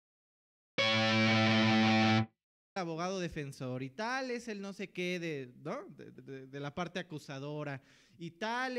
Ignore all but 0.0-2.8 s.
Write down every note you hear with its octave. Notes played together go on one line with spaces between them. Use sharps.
A2 C#5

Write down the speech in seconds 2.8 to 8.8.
abogado defensor y tal es el no sé qué de, ¿no? de la parte acusadora y tal